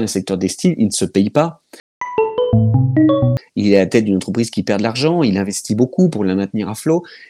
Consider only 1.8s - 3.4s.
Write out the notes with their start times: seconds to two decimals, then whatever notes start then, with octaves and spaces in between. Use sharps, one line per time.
2.01 B5
2.18 A4
2.38 B4
2.53 A2
2.74 C3
2.97 D#4
3.09 C#5
3.22 B2